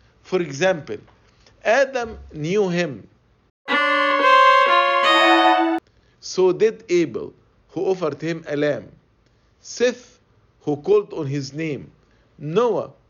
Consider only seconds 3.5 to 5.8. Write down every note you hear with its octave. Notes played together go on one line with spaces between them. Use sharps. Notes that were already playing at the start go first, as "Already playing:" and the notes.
D4 C#5 C6
C5
F4
E4 D#5 F#5 A5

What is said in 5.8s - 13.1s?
so did Abel, who offered him a lamb. Seth, who called on his name. Noah,